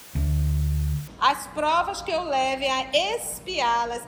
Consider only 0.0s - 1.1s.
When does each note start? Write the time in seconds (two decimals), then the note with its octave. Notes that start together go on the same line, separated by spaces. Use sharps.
0.15 D2